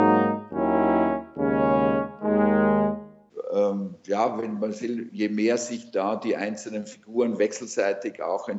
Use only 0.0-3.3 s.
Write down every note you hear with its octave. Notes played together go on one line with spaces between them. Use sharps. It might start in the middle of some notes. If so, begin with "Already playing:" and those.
Already playing: G#2 F#3 A#3 D#4
D#2 D#3 F#3 C#4 E4
D#2 C#3 G#3 C#4
D#2 D#3 G#3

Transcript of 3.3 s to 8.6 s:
ähm, ja, wenn man will, je mehr sich da die einzelnen Figuren wechselseitig auch ein